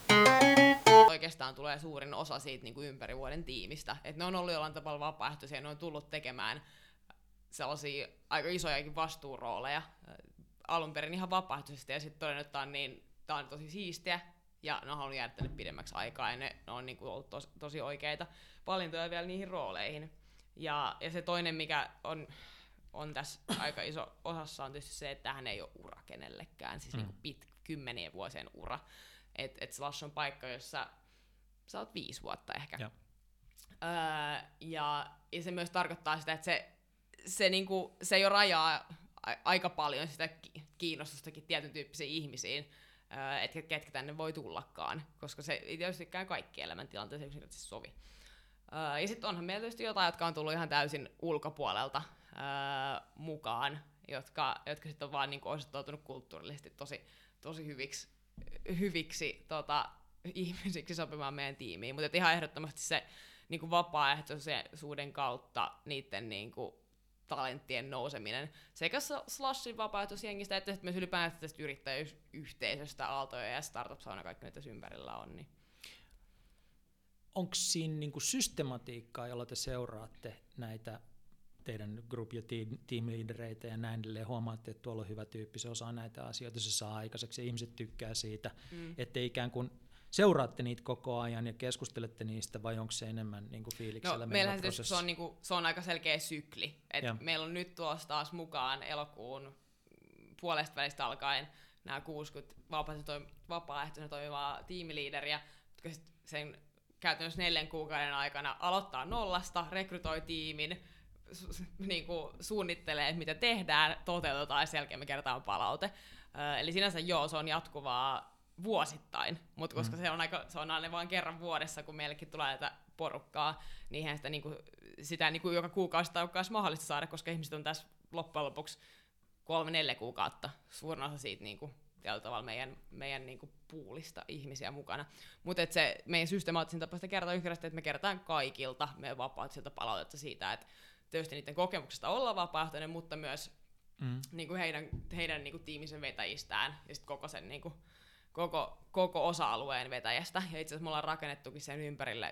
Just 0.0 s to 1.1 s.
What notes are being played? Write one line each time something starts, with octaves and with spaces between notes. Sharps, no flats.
G#3
C4
C#4
C#4
A3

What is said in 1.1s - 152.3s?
oikeastaan tulee suurin osa siitä niinku ympäri vuoden tiimistä. Että ne on ollut jollain tavalla vapaaehtoisia, ne on tullut tekemään sellaisia aika isojakin vastuurooleja alun perin ihan vapaaehtoisesti ja sitten todennut, että tämä on, niin, tämä on tosi siistiä ja ne on halunnut jäädä tänne pidemmäksi aikaa ja ne, ne on niin kuin ollut tos, tosi oikeita valintoja vielä niihin rooleihin. Ja, ja se toinen, mikä on, on tässä aika iso osassa on tietysti se, että tähän ei ole ura kenellekään, siis mm. niin kuin pit, kymmenien vuosien ura. Että et Slash on paikka, jossa sä oot viisi vuotta ehkä. Ja. Öö, ja, ja se myös tarkoittaa sitä, että se se, niinku, se jo rajaa aika paljon sitä kiinnostustakin tietyn tyyppisiin ihmisiin, että ketkä tänne voi tullakaan, koska se ei tietystikään kaikki elämäntilanteeseen yksinkertaisesti sovi. Ja sitten onhan meillä tietysti jotain, jotka on tullut ihan täysin ulkopuolelta mukaan, jotka, jotka sitten on vaan niinku osoittautunut kulttuurillisesti tosi, tosi hyviksi, hyviksi tota, ihmisiksi sopimaan meidän tiimiin. Mutta ihan ehdottomasti se niinku vapaaehtoisuuden kautta niiden niinku, talenttien nouseminen sekä Slashin vapaaehtoisjengistä että myös ylipäätään tästä yrittäjyysyhteisöstä, Aaltoja ja Startup Sauna, kaikki mitä ympärillä on. Niin. Onko siinä niinku systematiikkaa, jolla te seuraatte näitä teidän group- ja team, leadereitä ja näin edelleen, huomaatte, että tuolla on hyvä tyyppi, se osaa näitä asioita, se saa aikaiseksi ja ihmiset tykkää siitä, mm. että ikään kuin seuraatte niitä koko ajan ja keskustelette niistä, vai onko se enemmän niin kuin fiiliksellä no, meillähän se, se, on, niin kuin, se on aika selkeä sykli. Et meillä on nyt tuossa taas mukaan elokuun puolesta välistä alkaen nämä 60 vapaaehtoisena toimivaa tiimiliideriä, jotka sen käytännössä neljän kuukauden aikana aloittaa nollasta, rekrytoi tiimin, su- niin kuin suunnittelee, mitä tehdään, toteutetaan ja sen jälkeen me kertaan palaute. Eli sinänsä joo, se on jatkuvaa vuosittain, mutta koska mm. se on aika, se on aina vain kerran vuodessa, kun meillekin tulee tätä porukkaa, niin sitä, niinku, sitä niinku joka kuukausi tai mahdollista saada, koska ihmiset on tässä loppujen lopuksi kolme-neljä kuukautta, suurin osa siitä niinku, tavalla meidän, meidän niinku puulista ihmisiä mukana. Mutta se meidän systemaattisin tapa sitä kertaa yksinkertaisesti, että me kerätään kaikilta meidän vapaaehtoisilta palautetta siitä, että tietysti niiden kokemuksesta olla vapaaehtoinen, mutta myös mm. niinku heidän, heidän niinku tiimisen vetäjistään ja sitten koko sen niinku, koko, koko osa-alueen vetäjästä. Ja itse asiassa me ollaan rakennettukin sen ympärille